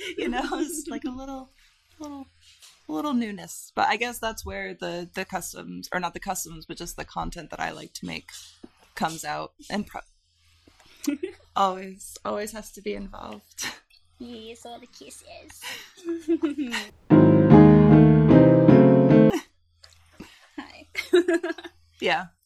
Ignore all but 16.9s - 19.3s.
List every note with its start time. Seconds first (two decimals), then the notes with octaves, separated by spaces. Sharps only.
17.10 G#2 D#3 F#3 C4 E4
17.50 D#2 D#3 G#3 D#4 G#4
17.89 D#2 D#3 A3
18.29 C3 E3 C4 D#4
18.68 C#3 F#3 A3 C4
19.09 D#3 A3 C4